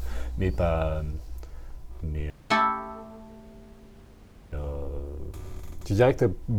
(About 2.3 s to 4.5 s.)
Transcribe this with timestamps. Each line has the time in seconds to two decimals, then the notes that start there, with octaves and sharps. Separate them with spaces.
2.50 A3 E4 G4 A4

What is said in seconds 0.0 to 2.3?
mais pas. Mais.